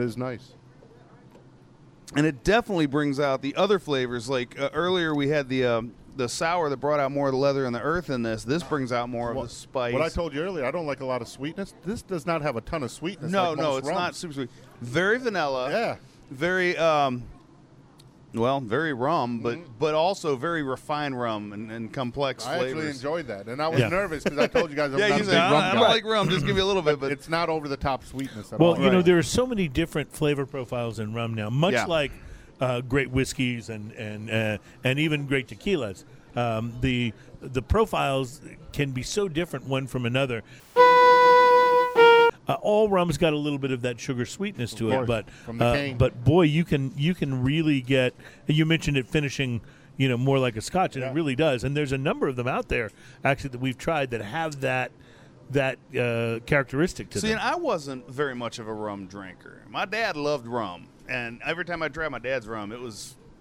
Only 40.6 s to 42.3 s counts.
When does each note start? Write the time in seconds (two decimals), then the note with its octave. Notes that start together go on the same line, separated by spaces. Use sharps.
40.77 B4
41.96 A#4